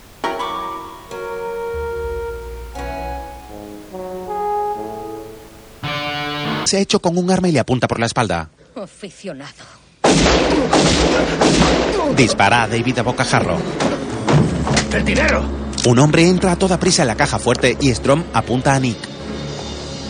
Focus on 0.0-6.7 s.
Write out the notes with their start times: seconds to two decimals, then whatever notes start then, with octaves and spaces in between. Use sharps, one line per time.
0.24 F#3 E4 A#4 C#5 G5 A#5
0.39 B5 C#6 D6
1.11 F#3 A#4
1.74 D2
2.04 A#1
2.75 B1 E3 C#4 F#5 G#5
3.49 G#2
3.92 F#3
4.28 G#4
4.75 A2
5.84 D3 D5
6.44 D2 D#3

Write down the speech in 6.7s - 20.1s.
se ha hecho con un arma y le apunta por la espalda. Aficionado. Dispara a David a bocajarro. ¡El dinero! Un hombre entra a toda prisa en la caja fuerte y Strom apunta a Nick.